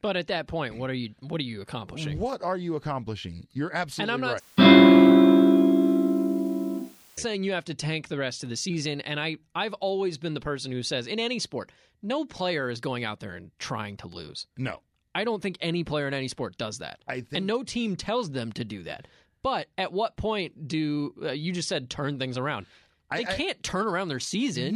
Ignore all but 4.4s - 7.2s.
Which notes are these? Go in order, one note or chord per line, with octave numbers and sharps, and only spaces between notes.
G3 C4 C#4 E4 F4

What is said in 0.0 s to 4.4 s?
But at that point, what are you what are you accomplishing? What are you accomplishing? You're absolutely And I'm not right.